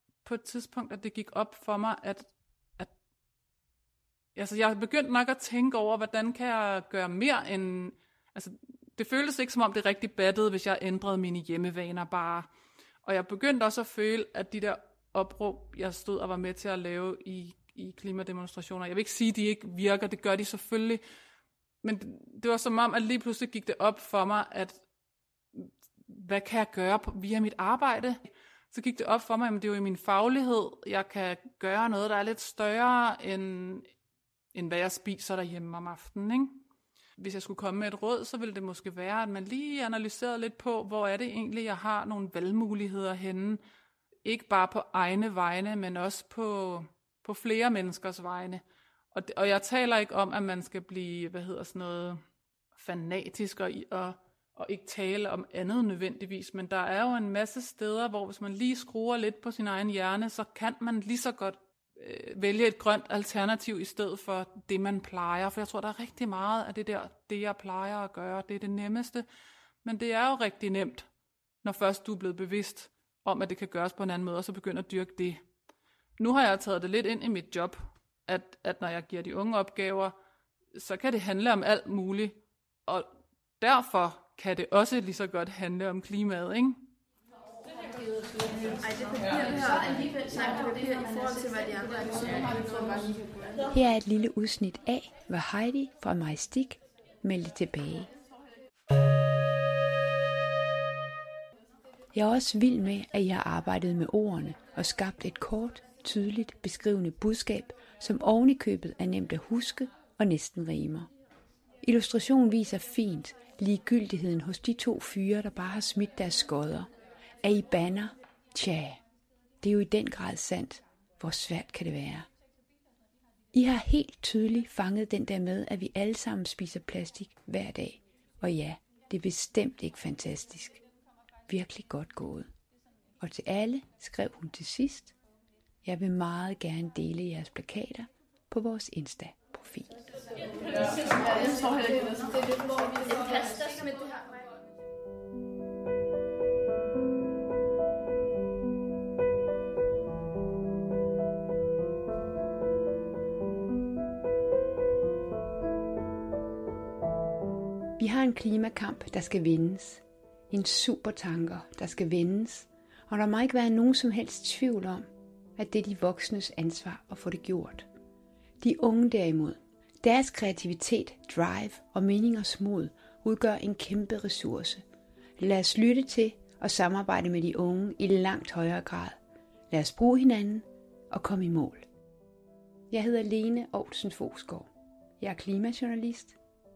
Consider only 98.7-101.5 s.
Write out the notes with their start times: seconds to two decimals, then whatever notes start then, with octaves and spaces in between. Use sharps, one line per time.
98.91 C#3 C#5 D#5